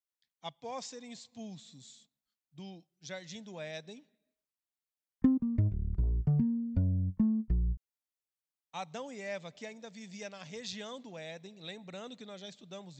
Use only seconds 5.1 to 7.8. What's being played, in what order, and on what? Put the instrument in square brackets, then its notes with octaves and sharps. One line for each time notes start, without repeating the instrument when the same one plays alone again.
[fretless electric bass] C4
A#3
G#2
D1
A#1
D3
A#3
F#2
A3
A#1